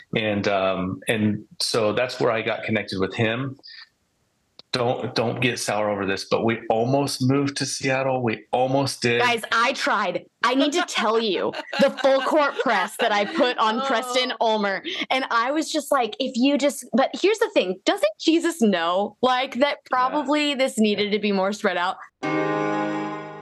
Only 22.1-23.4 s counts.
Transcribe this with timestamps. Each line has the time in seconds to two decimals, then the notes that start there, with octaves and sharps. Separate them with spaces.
22.23 G#2 D#3 G#3 D#4 G4